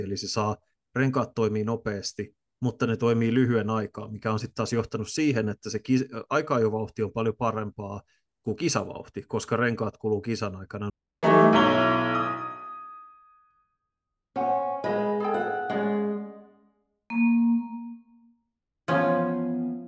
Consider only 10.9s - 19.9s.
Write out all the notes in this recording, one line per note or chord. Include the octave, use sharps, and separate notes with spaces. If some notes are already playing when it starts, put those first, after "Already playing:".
E3 G3 A3 D#4
B1 E4 C#5 A#5 G7
D#6
C#4 C5 F#5
G#3 B4 D#5 B5
G#4 A4 G5
F#5
G#3 C#4 C#5 D5
A#3
E3 F3 B3 C#4 F5